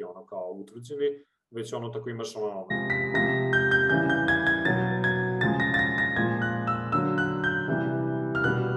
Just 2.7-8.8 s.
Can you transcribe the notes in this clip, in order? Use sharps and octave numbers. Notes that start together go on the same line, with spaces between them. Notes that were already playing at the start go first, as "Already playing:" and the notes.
Already playing: C3 F3 G#3 A#6
B6
C3 F3 G#3 A#6
G6
G6
C#3 E3 G3 G6
G6
G#6
G#6
B2 F#3 A6
G#6
C#3 F3 G#3 A6
A#6
A6
A#6
A#6
A#2 F3 G#3 G#6
F#6
E6
D3 F#3 E6
F#6
G6
C3 E3 G3
F6
B2 G3 F#6